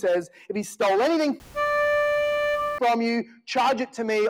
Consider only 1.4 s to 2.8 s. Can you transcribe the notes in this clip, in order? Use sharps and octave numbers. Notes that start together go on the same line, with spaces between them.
D5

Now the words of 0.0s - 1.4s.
says, if he stole anything